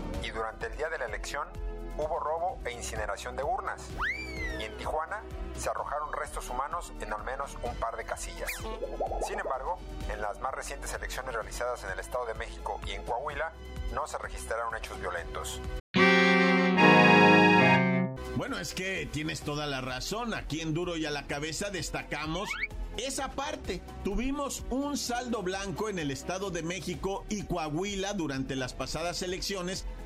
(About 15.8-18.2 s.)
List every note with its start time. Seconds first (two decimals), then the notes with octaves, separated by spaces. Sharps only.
15.96 F#3 C4 G4
16.77 G#2 D#3 B3 G#5 A#5
17.58 C3